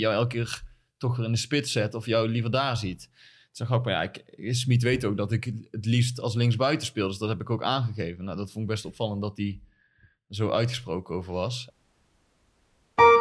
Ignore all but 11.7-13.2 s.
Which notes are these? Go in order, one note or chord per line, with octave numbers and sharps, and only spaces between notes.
A#4 A#5 D6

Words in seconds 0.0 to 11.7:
jou elke keer toch weer in de spits zet of jou liever daar ziet. Toen zei Gakpo, ja, ik, Smit weet ook dat ik het liefst als linksbuiten speel, dus dat heb ik ook aangegeven. Nou, dat vond ik best opvallend dat hij zo uitgesproken over was.